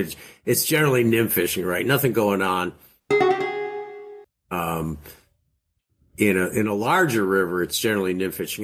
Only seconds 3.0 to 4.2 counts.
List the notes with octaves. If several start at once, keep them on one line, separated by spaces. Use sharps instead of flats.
G#4
F#4
G4
G#4